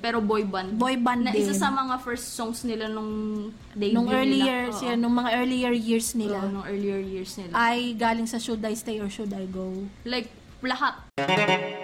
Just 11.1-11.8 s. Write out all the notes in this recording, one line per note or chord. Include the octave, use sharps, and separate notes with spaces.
C#3
F#3
G#3
F#3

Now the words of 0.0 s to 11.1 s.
Pero boy band. Boy band na din. isa sa mga first songs nila nung debut Nung early years, nila. Oo. yan, nung mga earlier years Oo, nila, nung earlier years nila. ay galing sa Should I Stay or Should I Go? like, lahat.